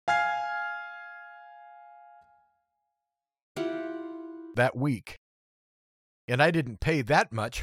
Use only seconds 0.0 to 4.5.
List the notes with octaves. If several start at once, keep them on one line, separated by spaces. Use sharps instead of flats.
F5 G#5 F6 G#6 C7
E4 F4 G4 F#5